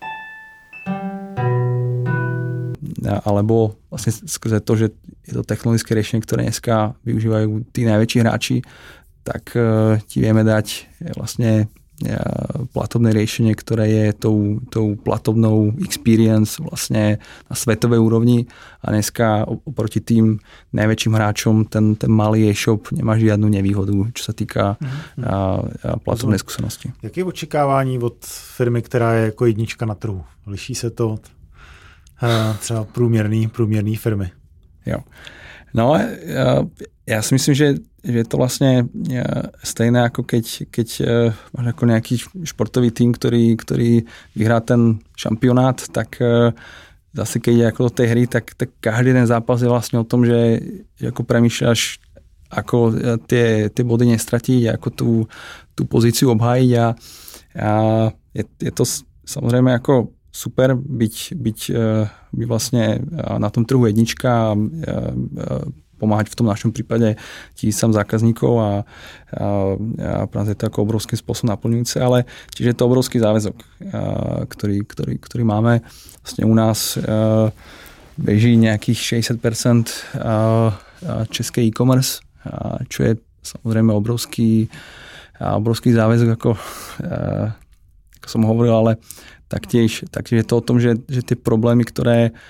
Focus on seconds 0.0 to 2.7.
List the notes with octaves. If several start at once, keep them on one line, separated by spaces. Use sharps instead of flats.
A5
E7
G3
B2
E3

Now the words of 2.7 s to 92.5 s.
alebo vlastne skrze to, že je to technologické riešenie, ktoré dneska využívajú tí najväčší hráči, tak e, ti vieme dať vlastne platobné riešenie, ktoré je tou, tou platobnou experience vlastne na svetovej úrovni a dneska oproti tým najväčším hráčom ten, ten malý e-shop nemá žiadnu nevýhodu, čo sa týka mm-hmm. a, a skúsenosti. Jaké je očekávání od firmy, která je jako jednička na trhu? Liší se to od třeba průměrný, průměrný firmy? Jo. No, ja si myslím, že, že je to vlastne stejné ako keď, keď e, máš ako nejaký športový tým, ktorý, ktorý vyhrá ten šampionát, tak e, zase keď je ako do tej hry, tak, tak každý ten zápas je vlastne o tom, že, že ako premýšľaš, ako e, tie, tie body nestratiť, ako tú, tú pozíciu obhájiť a, a je, je to samozrejme ako super byť, byť, e, byť vlastne e, na tom trhu jednička e, pomáhať v tom našom prípade tisícam zákazníkov a, a, a je to ako obrovský spôsob naplňujúce, ale čiže je to obrovský záväzok, a, ktorý, ktorý, ktorý máme. Vlastne u nás a, beží nejakých 60% a, a české e-commerce, a, čo je samozrejme obrovský, a obrovský záväzok, ako, a, ako som hovoril, ale taktiež, taktiež je to o tom, že, že tie problémy, ktoré